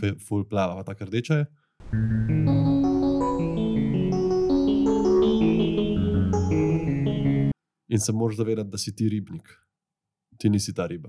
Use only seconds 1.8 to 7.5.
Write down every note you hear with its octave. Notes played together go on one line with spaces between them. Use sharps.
A2
A2
D#3
C#4
C#4
F#4
C#4
B4
E3
A3
C#3
F#3
F#4
F#4
C#4
G#3
A4
F#4
A3
E3
G#3
G#3
F#2
F#2
G#4
D#3
E3
C#3
G#3
C#3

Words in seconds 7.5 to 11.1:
In se moraš zavedati, da si ti ribnik, ti nisi ta riba.